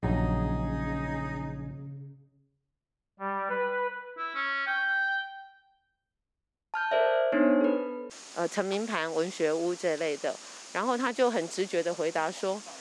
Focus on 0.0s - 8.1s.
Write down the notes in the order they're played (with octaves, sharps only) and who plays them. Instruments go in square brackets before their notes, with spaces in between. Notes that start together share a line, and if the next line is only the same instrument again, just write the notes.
[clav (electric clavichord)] A#1 F#3 A#5 [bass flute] C#3 [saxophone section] D#4 G#4
[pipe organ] G3
B4
[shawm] E4
C#4
G5
[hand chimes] A5 F6 G6
A4 A#4 C5 D5 E5
B3 D4 D#4 C5 C#5
A4 B4